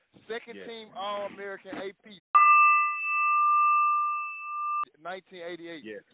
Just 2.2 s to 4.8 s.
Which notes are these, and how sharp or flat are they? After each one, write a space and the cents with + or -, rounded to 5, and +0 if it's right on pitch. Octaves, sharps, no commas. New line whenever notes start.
D6 +25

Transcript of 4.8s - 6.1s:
1988. Yes.